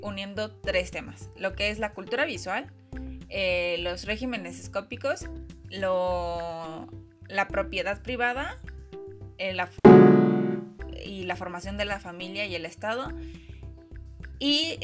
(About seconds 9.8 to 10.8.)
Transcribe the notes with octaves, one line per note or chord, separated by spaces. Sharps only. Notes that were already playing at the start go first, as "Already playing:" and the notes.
B2 D3 F3 F#3 G#3